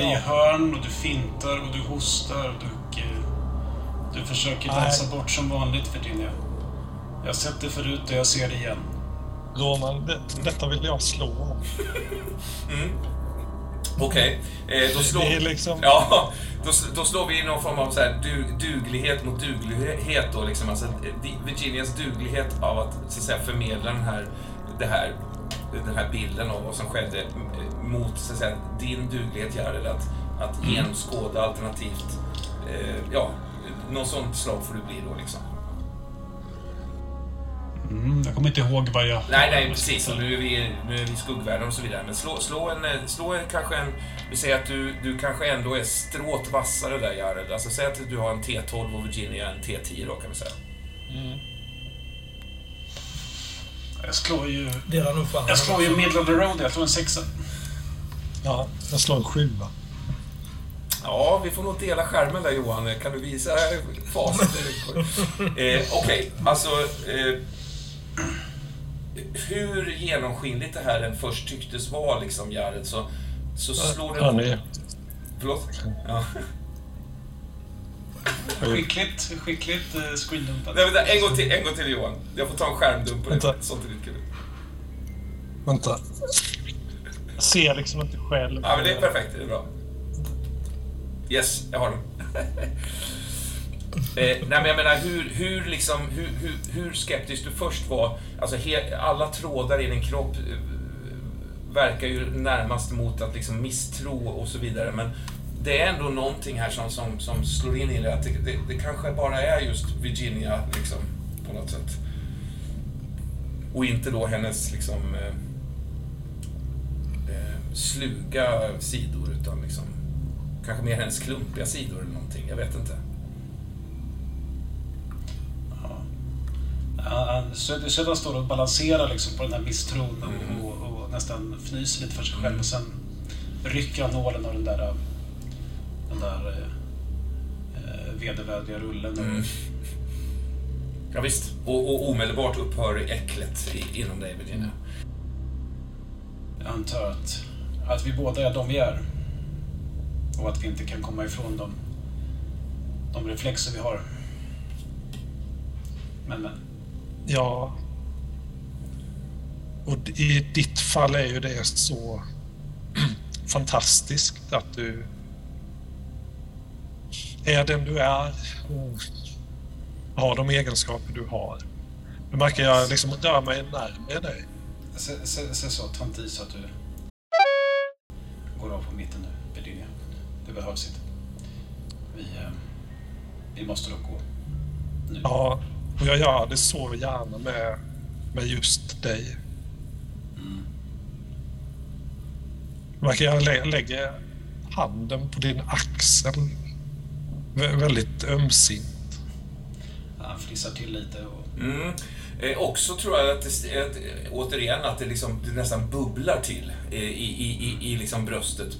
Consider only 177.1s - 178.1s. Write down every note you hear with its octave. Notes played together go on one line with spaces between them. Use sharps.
E5
G5
C#5